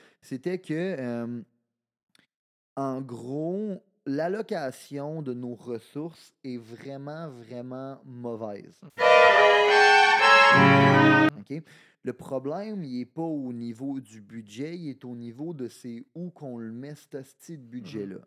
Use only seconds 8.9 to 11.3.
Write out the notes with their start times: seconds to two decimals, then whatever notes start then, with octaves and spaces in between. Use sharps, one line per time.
9.00 A#4 B4 D5 D#5 F5 A5
9.33 G#4 D#5 B5
9.69 F#5 G5 A5 C#6
10.20 A4 C#5 G#5 A#5 C6 E6
10.53 A2 C#3 F#3 C#4 G4 B5
10.93 D#4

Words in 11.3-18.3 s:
Ok? Le problème, il n'est pas au niveau du budget, il est au niveau de c'est où qu'on le met, ce style de budget-là.